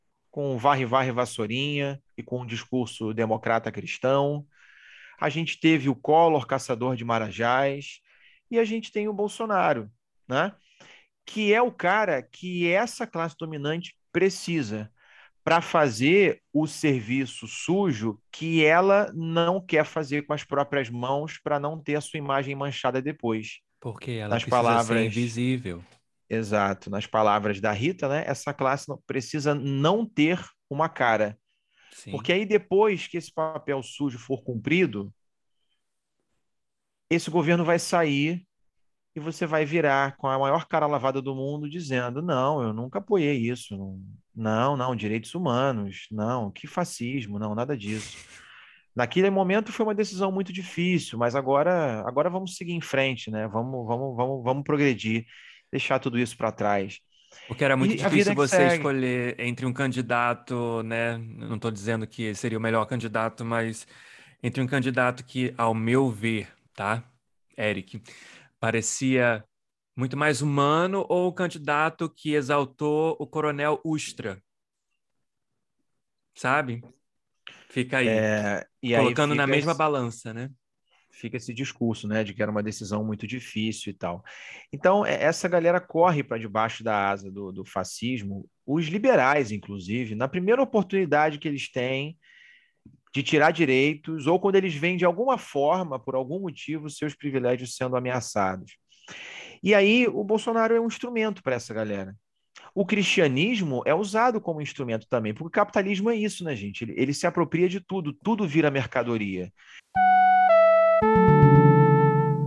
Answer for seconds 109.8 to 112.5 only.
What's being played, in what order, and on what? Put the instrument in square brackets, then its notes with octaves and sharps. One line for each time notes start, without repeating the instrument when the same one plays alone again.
[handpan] G3 [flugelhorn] F#5
[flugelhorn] E5
[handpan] A3 [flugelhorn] A4
[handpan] F#3
D3
C#3
E3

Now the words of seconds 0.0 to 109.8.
com Varre Varre Vassourinha e com um discurso democrata cristão. A gente teve o Collor, caçador de Marajás. E a gente tem o Bolsonaro, né? que é o cara que essa classe dominante precisa para fazer o serviço sujo que ela não quer fazer com as próprias mãos para não ter a sua imagem manchada depois. Porque ela nas palavras ser invisível. Exato, nas palavras da Rita, né? Essa classe precisa não ter uma cara. Sim. Porque aí depois que esse papel sujo for cumprido, esse governo vai sair e você vai virar com a maior cara lavada do mundo dizendo: não, eu nunca apoiei isso, não, não, direitos humanos, não, que fascismo, não, nada disso. Naquele momento foi uma decisão muito difícil, mas agora, agora vamos seguir em frente, né? Vamos, vamos, vamos, vamos progredir, deixar tudo isso para trás. Porque era muito e difícil você segue. escolher entre um candidato, né? Não estou dizendo que seria o melhor candidato, mas entre um candidato que, ao meu ver, tá, Eric, parecia muito mais humano ou o candidato que exaltou o coronel Ustra? Sabe? Fica aí. É, colocando aí na mesma esse, balança, né? Fica esse discurso, né, de que era uma decisão muito difícil e tal. Então, é, essa galera corre para debaixo da asa do, do fascismo, os liberais, inclusive, na primeira oportunidade que eles têm de tirar direitos, ou quando eles veem de alguma forma, por algum motivo, seus privilégios sendo ameaçados. E aí o Bolsonaro é um instrumento para essa galera. O cristianismo é usado como instrumento também, porque o capitalismo é isso, né, gente? Ele, ele se apropria de tudo, tudo vira mercadoria.